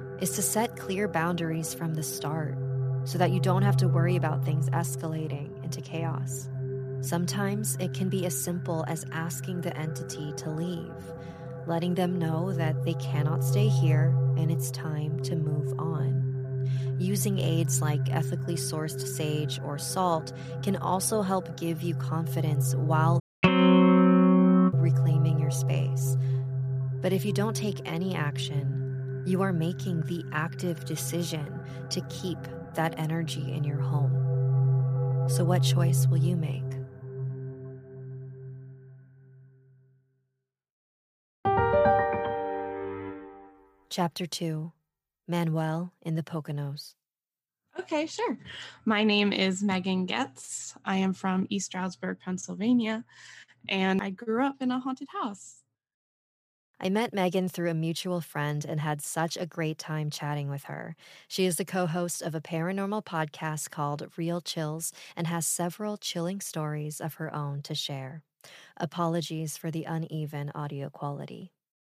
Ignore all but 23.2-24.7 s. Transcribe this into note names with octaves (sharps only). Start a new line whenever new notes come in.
F#3 C4